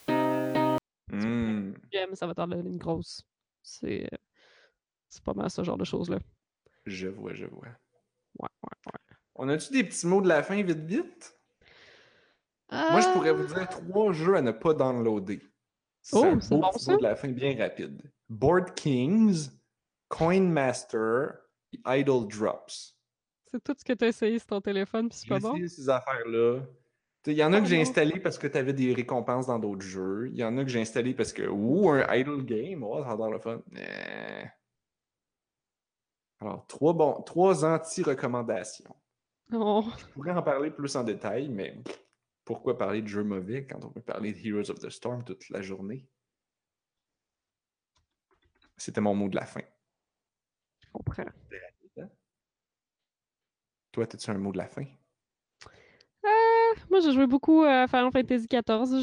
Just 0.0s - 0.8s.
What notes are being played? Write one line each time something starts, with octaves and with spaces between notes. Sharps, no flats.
C3 D#4
C3 D#4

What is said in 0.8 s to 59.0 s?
Hmm. Gemme, ça va t'en donner une grosse. C'est euh, c'est pas mal ce genre de choses-là. Je vois, je vois. Ouais, ouais, ouais. On a-tu des petits mots de la fin vite vite? Moi, je pourrais vous dire trois jeux à ne pas downloader. Oh, c'est bon, petit ça. mot de la fin bien rapide. Board Kings, Coin Master, et Idle Drops. C'est tout ce que tu as essayé sur ton téléphone, puis c'est J'ai pas bon? essayé ces affaires-là. Il y en a Oh que j'ai installé parce que tu avais des récompenses dans d'autres jeux. Il y en a que j'ai installé parce que, ouh, un idle game, oh, ça a l'air le fun. Eh. Alors, trois, bons, trois anti-recommandations. Oh. Je pourrais en parler plus en détail, mais pourquoi parler de jeux mauvais quand on peut parler de Heroes of the Storm toute la journée? C'était mon mot de la fin. Je comprends. Toi, as-tu un mot de la fin? Moi, j'ai joué beaucoup à Final Fantasy XIV.